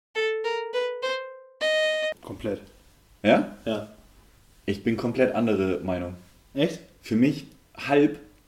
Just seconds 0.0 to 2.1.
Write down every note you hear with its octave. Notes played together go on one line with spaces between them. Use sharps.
A4
A#4
B4
C5
D#5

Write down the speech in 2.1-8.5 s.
Komplett. Ja? Ja. Ich bin komplett andere Meinung. Echt? Für mich halb